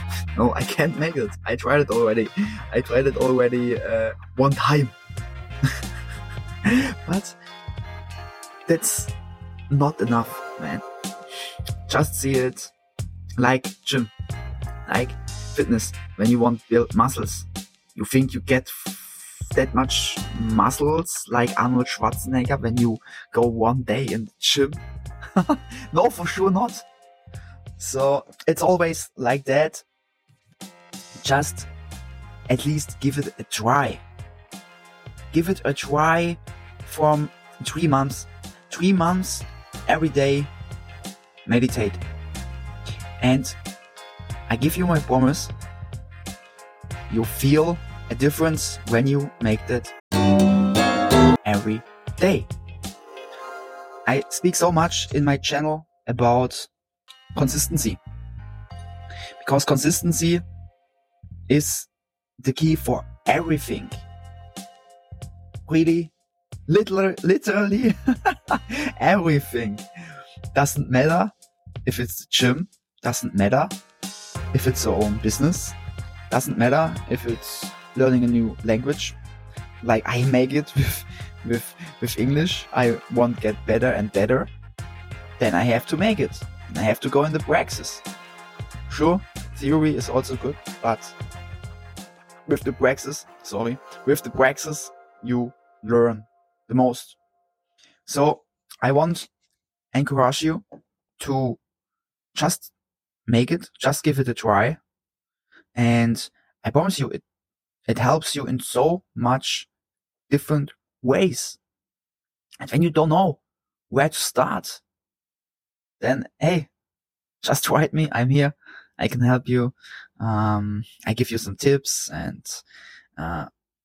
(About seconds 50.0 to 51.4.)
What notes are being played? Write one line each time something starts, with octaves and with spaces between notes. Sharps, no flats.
G2 D4 F#4
C4
C4 D#4 C5 C#5 F5
D#2 B2 G4 A4 C5 E5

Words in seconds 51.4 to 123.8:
every day. I speak so much in my channel about consistency because consistency is the key for everything. Really, literally, literally everything. Doesn't matter if it's the gym, doesn't matter if it's your own business, doesn't matter if it's learning a new language. Like I make it with with with English, I won't get better and better. Then I have to make it. And I have to go in the praxis. Sure, theory is also good, but with the praxis, sorry, with the praxis, you learn the most. So I want encourage you to just make it, just give it a try. And I promise you, it, it helps you in so much different ways. And when you don't know where to start, then hey, just write me. I'm here. I can help you. Um, I give you some tips and, uh,